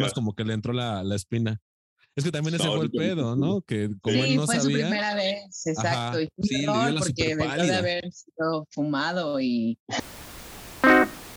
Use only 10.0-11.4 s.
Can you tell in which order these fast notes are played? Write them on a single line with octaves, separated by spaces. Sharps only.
C4 D#4 F#4